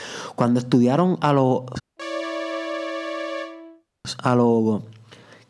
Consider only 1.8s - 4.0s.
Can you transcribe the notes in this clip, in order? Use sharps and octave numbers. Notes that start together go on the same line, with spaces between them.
E4 C#5 D5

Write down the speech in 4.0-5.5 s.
a los,